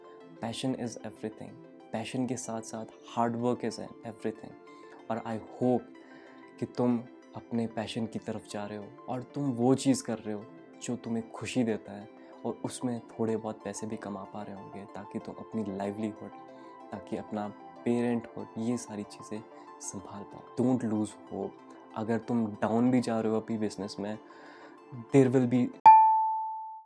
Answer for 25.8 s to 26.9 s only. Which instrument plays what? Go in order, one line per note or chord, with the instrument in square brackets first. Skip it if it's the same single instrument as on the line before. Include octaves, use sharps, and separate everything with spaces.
[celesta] A5